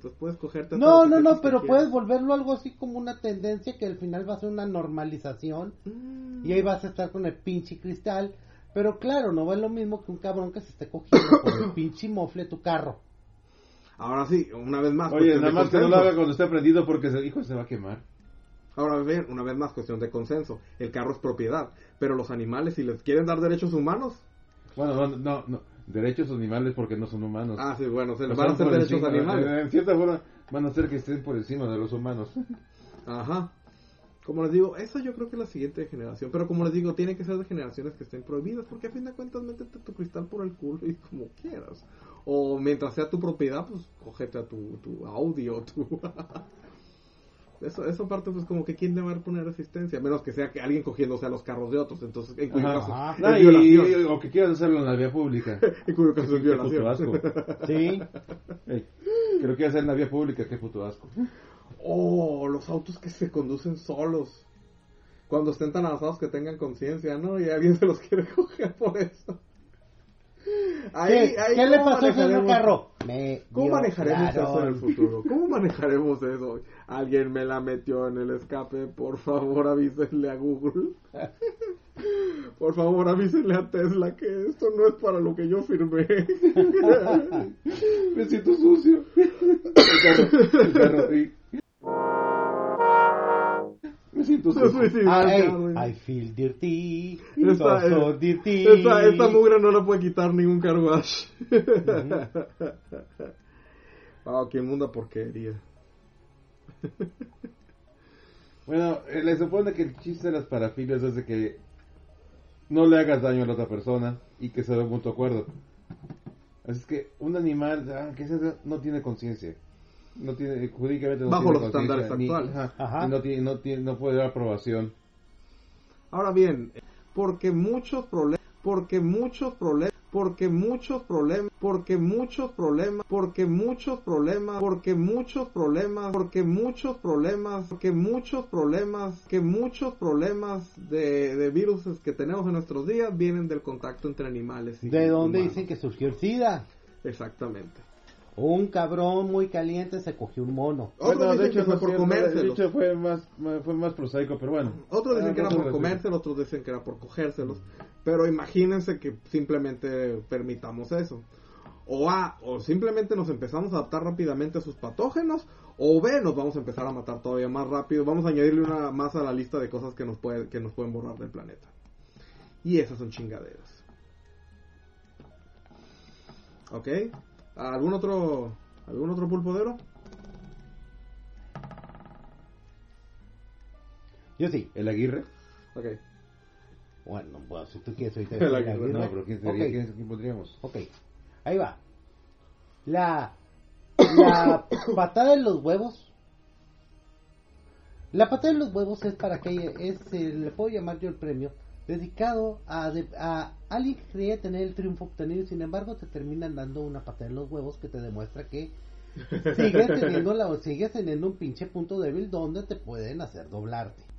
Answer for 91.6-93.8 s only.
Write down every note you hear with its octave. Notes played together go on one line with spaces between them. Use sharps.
C2 C3 F3 G#3 A#4
G#2 D#3 F#3 A#4
A#4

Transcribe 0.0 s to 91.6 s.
Entonces puedes cogerte No, no, no, pero puedes volverlo algo así como una tendencia que al final va a ser una normalización Mm. y ahí vas a estar con el pinche cristal. Pero claro, no es lo mismo que un cabrón que se esté cogiendo con el pinche mofle tu carro. Ahora sí, una vez más. Oye, nada más que no lo haga cuando esté prendido porque se hijo se va a quemar. Ahora bien, una vez más, cuestión de consenso. El carro es propiedad. Pero los animales, si les quieren dar derechos humanos. Bueno, no, no, no. derechos animales porque no son humanos. Ah, sí, bueno, se les van a hacer derechos encima, animales. En cierta forma van a hacer que estén por encima de los humanos. Ajá. Como les digo, esa yo creo que es la siguiente generación. Pero como les digo, tiene que ser de generaciones que estén prohibidas. Porque a fin de cuentas, métete tu cristal por el culo y como quieras. O mientras sea tu propiedad, pues cógete a tu, tu audio, tu... Eso, esa parte, pues como que quién le va a poner resistencia. Menos que sea que alguien cogiéndose a los carros de otros. Entonces, en cuyo Ajá. caso Ajá. es No, y- violación. y- o que quieran hacerlo en la vía pública. En cuyo caso es Qué puto violación. asco. Sí. Ey, que lo quiera hacer en la vía pública, qué puto asco. Oh, los autos que se conducen solos. Cuando estén tan avanzados que tengan conciencia, ¿no? Y alguien se los quiere coger por eso. Ahí, ¿Qué, ahí, ¿qué le ¿cómo pasó a ese carro? Me ¿Cómo manejaremos eso en el futuro? ¿Cómo manejaremos eso? Alguien me la metió en el escape, por favor avísenle a Google. Por favor avísenle a Tesla que esto no es para lo que yo firmé. Me siento sucio. El carro, el carro, sí.